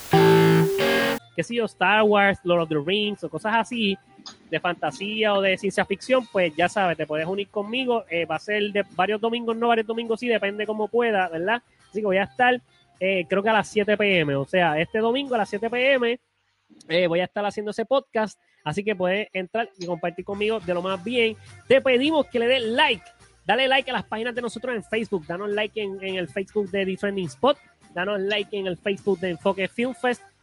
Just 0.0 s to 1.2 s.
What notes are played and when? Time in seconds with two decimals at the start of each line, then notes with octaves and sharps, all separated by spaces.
0.13 E3 G4 A4
0.80 A#3 C#4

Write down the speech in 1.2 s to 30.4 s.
qué sé yo, Star Wars, Lord of the Rings o cosas así, de fantasía o de ciencia ficción, pues ya sabes, te puedes unir conmigo. Eh, va a ser de varios domingos, no varios domingos, sí, depende cómo pueda, ¿verdad? Así que voy a estar, eh, creo que a las 7 pm, o sea, este domingo a las 7 pm eh, voy a estar haciendo ese podcast. Así que puedes entrar y compartir conmigo de lo más bien. Te pedimos que le des like. Dale like a las páginas de nosotros en Facebook. Danos like en, el Facebook de The Trending Spot. Danos like en el Facebook de Enfoque Film Fest.